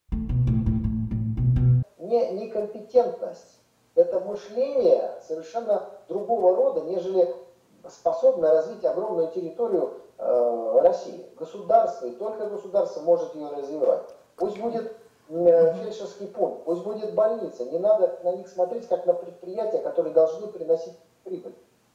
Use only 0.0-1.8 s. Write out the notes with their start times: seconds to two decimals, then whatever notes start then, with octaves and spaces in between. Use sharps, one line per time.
0.12 A3
0.29 B2
0.47 A2
0.66 A2
0.84 A2
1.11 A2
1.37 B2
1.56 B2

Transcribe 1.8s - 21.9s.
не некомпетентность. Это мышление совершенно другого рода, нежели способное развить огромную территорию Э, России. Государство, и только государство может ее развивать. Пусть будет э, фельдшерский пункт, пусть будет больница. Не надо на них смотреть, как на предприятия, которые должны приносить прибыль.